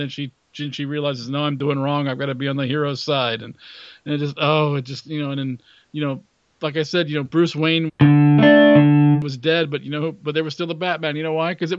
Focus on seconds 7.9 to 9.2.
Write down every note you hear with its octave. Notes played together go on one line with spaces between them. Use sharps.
D3
A3 D4
D3